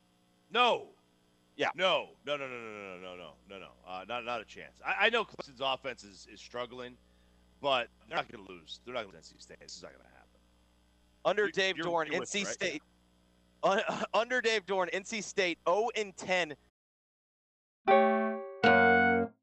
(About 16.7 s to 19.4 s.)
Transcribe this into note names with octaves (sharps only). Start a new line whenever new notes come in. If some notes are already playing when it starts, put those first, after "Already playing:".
A3 G4 C#5
F#2 A#3 F#5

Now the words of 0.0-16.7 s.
No. Yeah. No. No. No. No. No. No. No. No. No. No. Uh, not not a chance. I, I know Clemson's offense is, is struggling, but they're not going to lose. They're not going to NC State. This is not going to happen. Under You- Dave you're- Doeren, you're NC right? State. Un- under Dave Doeren, NC State 0 and 10